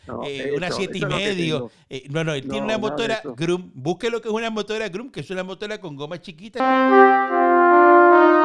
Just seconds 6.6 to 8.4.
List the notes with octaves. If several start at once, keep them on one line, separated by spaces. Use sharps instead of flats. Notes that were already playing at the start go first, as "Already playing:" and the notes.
Already playing: C4
G4
C4 F4
D4
D#4